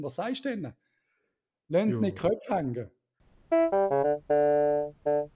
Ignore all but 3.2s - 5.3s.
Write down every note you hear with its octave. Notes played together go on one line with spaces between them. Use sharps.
E4
G3
C#3
D3
D3
D3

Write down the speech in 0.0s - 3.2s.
Was sagst du denn? Lass nicht Köpfe hängen.